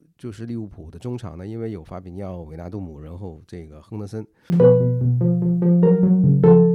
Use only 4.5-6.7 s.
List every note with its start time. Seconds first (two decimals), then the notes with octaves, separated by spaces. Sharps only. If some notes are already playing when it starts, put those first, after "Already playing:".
Already playing: F3
4.60 B2 B4
4.80 B2
5.01 B2
5.21 F3
5.42 F3
5.62 F3
5.83 F#3 A#4
6.03 F#3
6.24 C#3
6.44 F3 A4